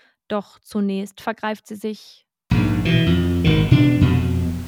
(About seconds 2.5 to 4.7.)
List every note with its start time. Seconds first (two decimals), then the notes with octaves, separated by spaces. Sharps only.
2.51 A#1 G#2
2.85 B2 E3
3.06 F2
3.44 G#1 B2 D#3
3.71 B2 D4
4.01 F2 B2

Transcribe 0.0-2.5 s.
doch zunächst vergreift sie sich